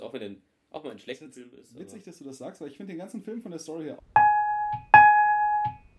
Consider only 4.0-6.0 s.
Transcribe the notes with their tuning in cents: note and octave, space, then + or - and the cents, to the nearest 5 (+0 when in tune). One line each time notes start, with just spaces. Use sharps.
G#5 +15
G#5 +15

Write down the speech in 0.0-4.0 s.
Auch wenn er auch mal ein schlechter Film ist. Witzig, dass du das sagst, weil ich finde den ganzen Film von der Story her